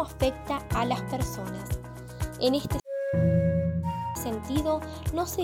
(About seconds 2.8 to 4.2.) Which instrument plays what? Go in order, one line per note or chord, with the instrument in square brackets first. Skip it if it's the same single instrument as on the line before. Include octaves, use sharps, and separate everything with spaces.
[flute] C#5
[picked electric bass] F2 A#2 E3
[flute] A#5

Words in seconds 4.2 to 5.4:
sentido, no se